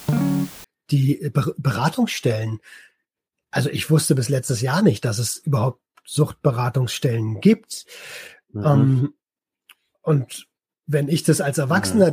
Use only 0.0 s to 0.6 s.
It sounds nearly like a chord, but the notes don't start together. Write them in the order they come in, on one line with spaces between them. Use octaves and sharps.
D3 A#3 F#3 C#4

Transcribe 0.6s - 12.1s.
die Beratungsstellen. Also ich wusste bis letztes Jahr nicht, dass es überhaupt Suchtberatungsstellen gibt. Mhm. Ähm, und wenn ich das als Erwachsener, mhm.